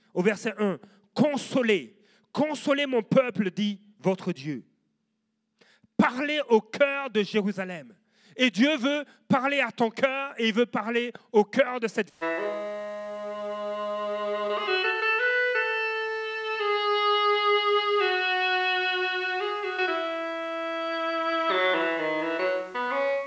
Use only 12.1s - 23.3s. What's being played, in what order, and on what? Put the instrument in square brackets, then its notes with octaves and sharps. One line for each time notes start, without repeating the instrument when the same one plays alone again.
[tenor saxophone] E3
G#3
G#3
G#4
F#4
A4
A4
B4
A4
G#4
F#4
G#4
F#4
F#4
E4
F#3
E3
D#3
E3
F#3
B3
C#4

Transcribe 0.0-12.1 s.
au verset 1. Consolez, consolez mon peuple, dit votre Dieu. Parlez au cœur de Jérusalem. Et Dieu veut parler à ton cœur et il veut parler au cœur de cette